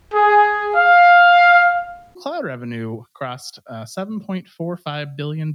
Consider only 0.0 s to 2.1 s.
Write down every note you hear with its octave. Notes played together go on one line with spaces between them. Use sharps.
G#4
F5